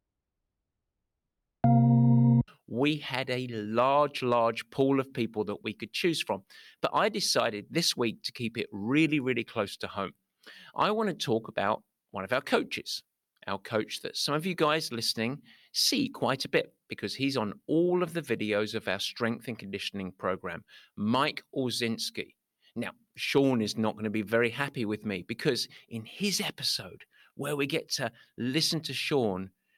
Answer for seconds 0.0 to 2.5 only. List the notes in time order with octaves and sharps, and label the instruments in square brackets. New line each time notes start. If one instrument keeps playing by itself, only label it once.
[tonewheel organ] C3 A#3